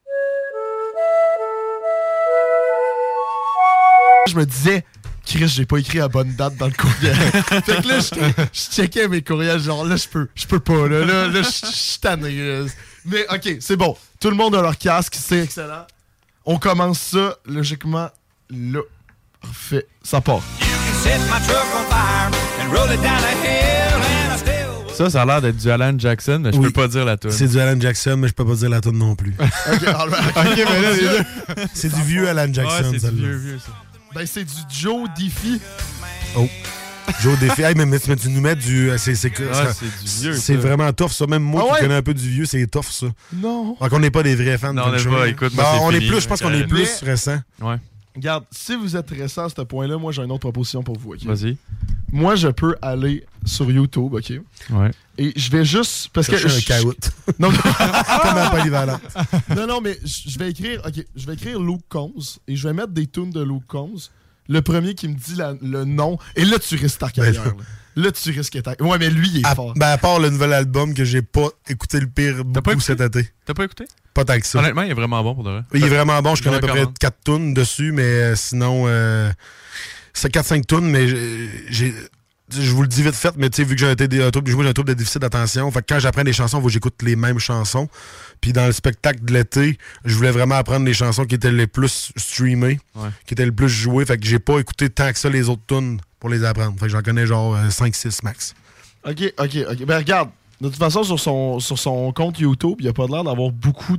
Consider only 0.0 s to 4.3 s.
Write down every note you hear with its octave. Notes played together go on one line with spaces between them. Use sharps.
C#5
A4
E5
A4
E5
B4
A5
C#6
F#5
B4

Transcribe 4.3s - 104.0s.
je me disais, Chris, j'ai pas écrit la bonne date dans le courriel. fait que là, je- checkais mes courriels, genre, là, je peux, je peux pas, là, là, là, je je suis tanné. Mais, ok, c'est bon. Tout le monde a leur casque, c'est excellent. On commence ça, logiquement, là. Parfait, ça part. Ça, ça a l'air d'être du Alan Jackson, mais je Oui. peux pas dire la tune. C'est du Alan Jackson, mais je peux pas dire la tune non plus. Ok, mais là, les deux. C'est du vieux Alan Jackson, Ouais, c'est du vieux, vieux, ça. Ben, c'est du Joe Diffie. Oh. Joe Défi. Hey, mais, mais, mais tu nous mets du. euh, C'est c'est que- Ah, ça- c'est du vieux, C'est ça. vraiment tough, ça. Même moi Ah qui ouais? connais un peu du vieux, c'est tough, ça. Non. Donc, on n'est pas des vrais fans Non, de on est pas. Écoute, moi, c'est on est plus, je pense qu'on est plus récent. Ouais. Regarde, si vous êtes récent à ce point-là, moi, j'ai une autre proposition pour vous, ok? Vas-y. Moi, je peux aller sur YouTube, OK? Ouais. Et je vais juste... Parce que... Chercher un je- caout. Non, non. Comme à Polyvalente. non, non, mais je je vais écrire... OK, je vais écrire Luke Combs et je vais mettre des tunes de Luke Combs. Le premier qui me dit la- le nom. Et là, tu risques ta carrière. Ben, là. Là, tu risques ta... Ouais, mais lui, il est À, fort. ben, à part le nouvel album que j'ai pas écouté le pire beaucoup cet été. T'as pas écouté? Pas tant que ça. Honnêtement, il est vraiment bon pour de vrai. Il est vraiment bon. Je connais à peu près recommande. 4 tunes dessus, mais euh, sinon, euh, c'est 4-5 tunes, mais j'ai-. Je vous le dis vite fait, mais tu sais, vu que j'ai un trouble, j'ai un trouble de déficit d'attention, fait que quand j'apprends des chansons, faut que j'écoute les mêmes chansons. Puis dans le spectacle de l'été, je voulais vraiment apprendre les chansons qui étaient les plus streamées, Ouais. qui étaient les plus jouées. Fait que j'ai pas écouté tant que ça les autres tunes pour les apprendre. Fait que j'en connais genre 5-6 max. OK, OK, OK. Ben, regarde. De toute façon, sur son, sur son compte YouTube, il a pas l'air d'avoir beaucoup